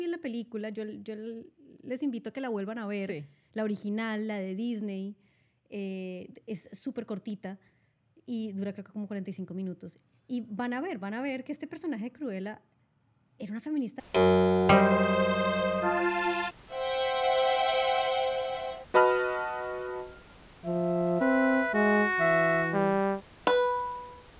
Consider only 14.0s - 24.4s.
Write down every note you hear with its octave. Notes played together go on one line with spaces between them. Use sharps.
F#2 F#4
G3 C5 D#5
F4 A5
C5 E5 F#5 G5
F#4 B4 D#5 A5 B5 F6
F3 E5
C4 B4
G#3 F#4
E3 E5
G3
B4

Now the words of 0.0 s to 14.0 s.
bien la película yo yo les invito a que la vuelvan a ver. Sí. La original, la de Disney, eh, es súper cortita y dura creo que como 45 minutos. Y van a ver, van a ver que este personaje de Cruella era una feminista